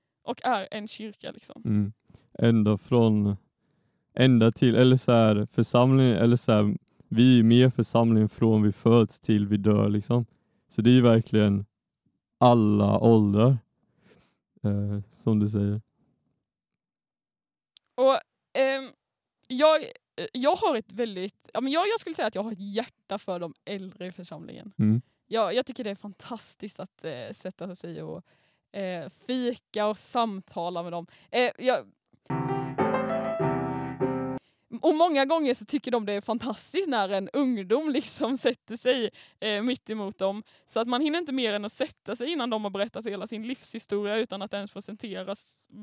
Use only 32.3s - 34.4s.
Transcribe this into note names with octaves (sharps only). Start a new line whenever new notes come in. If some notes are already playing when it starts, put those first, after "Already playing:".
Already playing: D2 C3 E3
G4
A1 A2 G3 C4 A4
C5
E5
E5
E2 C3 E3 G3
E2 C3 G3 C4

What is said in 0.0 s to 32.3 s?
och är en kyrka. Liksom. Mm. Ända från, ända till, eller så här, församlingen, eller så här, vi är med församlingen från vi föds till vi dör liksom. Så det är ju verkligen alla åldrar, eh, som du säger. Och ehm, jag, jag har ett väldigt... Ja, men jag, jag skulle säga att jag har ett hjärta för de äldre i församlingen. Mm. Jag, jag tycker det är fantastiskt att eh, sätta sig och eh, fika och samtala med dem. Eh, jag,